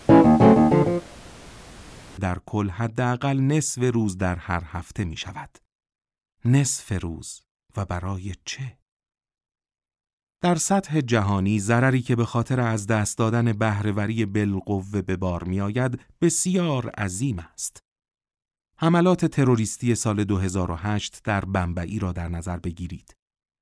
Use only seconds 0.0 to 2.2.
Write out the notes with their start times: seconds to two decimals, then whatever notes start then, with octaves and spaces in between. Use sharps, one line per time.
0.09 E3 G#3 C#4 E4
0.24 D#2
0.40 C#3 F#3 A3 C4
0.56 D#2
0.71 D3 F3
0.86 F3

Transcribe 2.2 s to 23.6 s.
در کل حداقل نصف روز در هر هفته می شود. نصف روز و برای چه؟ در سطح جهانی ضرری که به خاطر از دست دادن بهرهوری بالقوه به بار می آید بسیار عظیم است. حملات تروریستی سال 2008 در بمبئی را در نظر بگیرید.